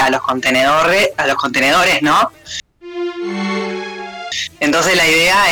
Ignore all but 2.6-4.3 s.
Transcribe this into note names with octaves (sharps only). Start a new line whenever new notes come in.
F4
G3 F#4 A4 C#6 C7
G#5
F5